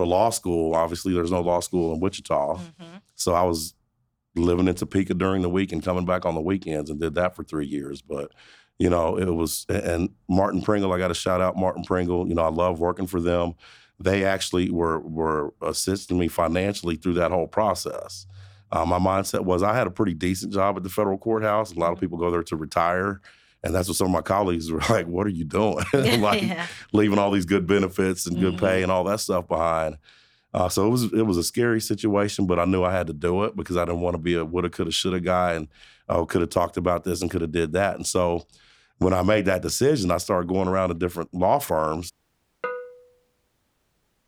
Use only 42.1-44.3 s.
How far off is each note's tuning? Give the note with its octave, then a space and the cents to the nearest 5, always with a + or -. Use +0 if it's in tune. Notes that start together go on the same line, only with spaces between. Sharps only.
B4 +0 D#6 +0